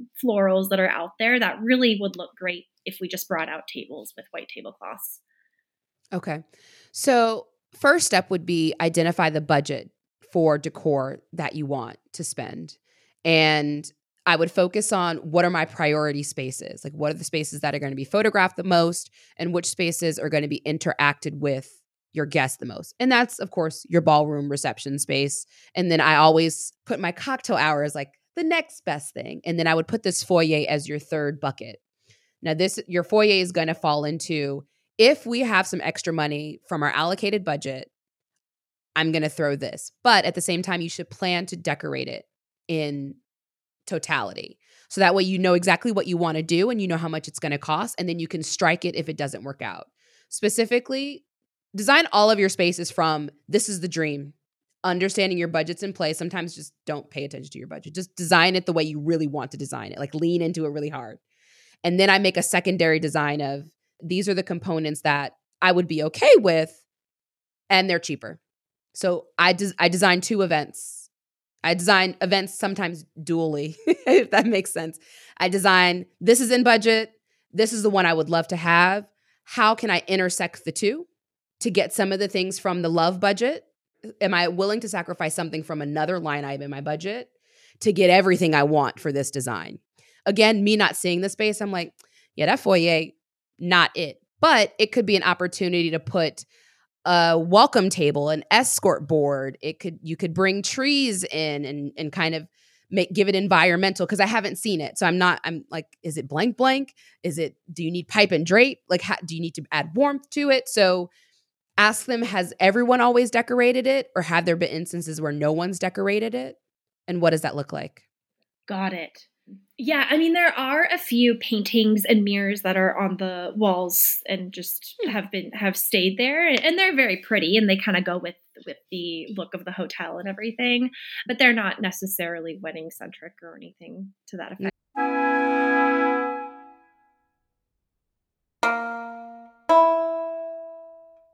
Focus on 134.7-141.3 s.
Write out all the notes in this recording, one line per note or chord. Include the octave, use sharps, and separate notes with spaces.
B3 C#4 E4 G#5
A#3
E4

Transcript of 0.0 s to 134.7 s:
florals that are out there that really would look great if we just brought out tables with white tablecloths. Okay. So, first step would be identify the budget for decor that you want to spend. And I would focus on what are my priority spaces? Like, what are the spaces that are going to be photographed the most, and which spaces are going to be interacted with your guests the most? And that's, of course, your ballroom reception space. And then I always put my cocktail hour as like the next best thing. And then I would put this foyer as your third bucket. Now, this, your foyer is going to fall into if we have some extra money from our allocated budget, I'm going to throw this. But at the same time, you should plan to decorate it in totality. So that way you know exactly what you want to do and you know how much it's going to cost and then you can strike it if it doesn't work out. Specifically, design all of your spaces from this is the dream. Understanding your budget's in place. Sometimes just don't pay attention to your budget. Just design it the way you really want to design it. Like lean into it really hard. And then I make a secondary design of these are the components that I would be okay with and they're cheaper. So I des- I designed two events I design events sometimes dually, if that makes sense. I design this is in budget, this is the one I would love to have. How can I intersect the two to get some of the things from the love budget? Am I willing to sacrifice something from another line item in my budget to get everything I want for this design? Again, me not seeing the space, I'm like, yeah, that foyer, not it. But it could be an opportunity to put a welcome table, an escort board. It could you could bring trees in and and kind of make give it environmental because I haven't seen it. So I'm not I'm like is it blank blank? Is it do you need pipe and drape? Like how, do you need to add warmth to it? So ask them has everyone always decorated it or have there been instances where no one's decorated it? And what does that look like? Got it. Yeah, I mean there are a few paintings and mirrors that are on the walls and just hmm. have been have stayed there and they're very pretty and they kind of go with with the look of the hotel and everything, but they're not necessarily wedding centric or anything to that effect.